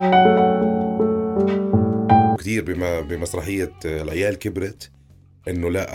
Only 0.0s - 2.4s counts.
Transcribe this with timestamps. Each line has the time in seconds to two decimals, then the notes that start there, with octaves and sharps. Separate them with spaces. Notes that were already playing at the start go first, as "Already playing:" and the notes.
Already playing: F#3 G5
0.12 F#5
0.25 A3
0.37 F#5
0.61 A3
0.99 A3
1.36 G3
1.73 A2
2.09 A2 G5